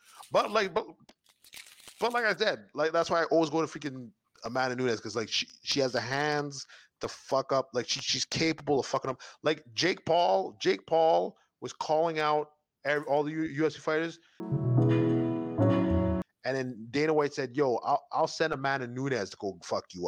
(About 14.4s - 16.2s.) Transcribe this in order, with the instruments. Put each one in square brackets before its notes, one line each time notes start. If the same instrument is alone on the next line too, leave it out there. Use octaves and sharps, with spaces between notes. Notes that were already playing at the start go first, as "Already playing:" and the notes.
Already playing: [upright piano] F#3 A3 E4
[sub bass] C#3
B2
[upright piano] E3 G#3 B3 E4
[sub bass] A2 [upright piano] F#3 C#4 E4
[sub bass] E2